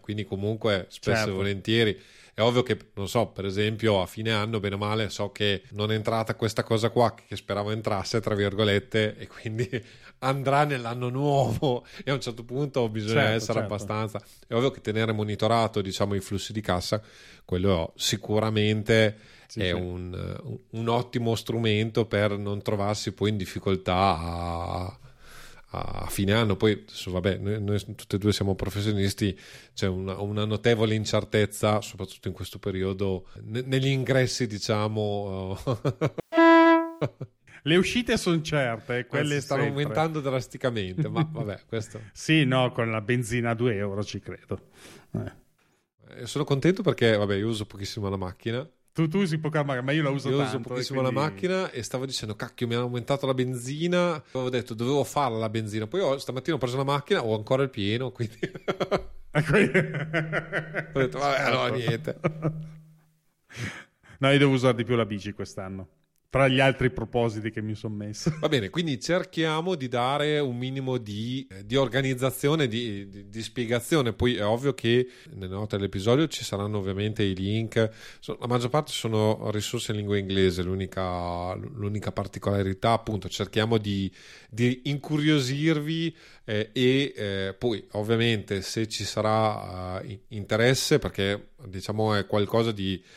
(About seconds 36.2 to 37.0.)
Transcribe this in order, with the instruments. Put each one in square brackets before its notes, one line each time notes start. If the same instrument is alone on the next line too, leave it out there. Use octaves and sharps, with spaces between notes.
[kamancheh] E4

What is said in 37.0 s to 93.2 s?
Le uscite sono certe, quelle stanno sempre. aumentando drasticamente, ma vabbè, questo. sì, no, con la benzina a 2 euro ci credo. Eh. Sono contento perché, vabbè, io uso pochissimo la macchina tu, tu usi poca macchina, ma io la uso io tanto. uso pochissimo quindi... la macchina e stavo dicendo, cacchio, mi hanno aumentato la benzina. Avevo detto, dovevo farla la benzina. Poi ho, stamattina ho preso la macchina, ho ancora il pieno, quindi... ho detto, vabbè, allora niente. No, io devo usare di più la bici quest'anno tra gli altri propositi che mi sono messo. Va bene, quindi cerchiamo di dare un minimo di, eh, di organizzazione, di, di, di, spiegazione. Poi è ovvio che nelle note dell'episodio ci saranno ovviamente i link. La maggior parte sono risorse in lingua inglese, l'unica, l'unica particolarità appunto cerchiamo di, incuriosirvi eh, e eh, poi ovviamente se ci sarà uh, interesse, perché diciamo è qualcosa di...